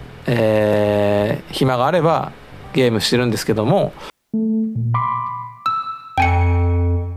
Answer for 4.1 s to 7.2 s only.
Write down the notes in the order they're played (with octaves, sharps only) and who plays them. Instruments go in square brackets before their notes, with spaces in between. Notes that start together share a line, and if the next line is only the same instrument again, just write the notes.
[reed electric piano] A3
A#2
B5 C6 D6
[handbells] E6
[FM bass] F2 [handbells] G5 G#5 C#7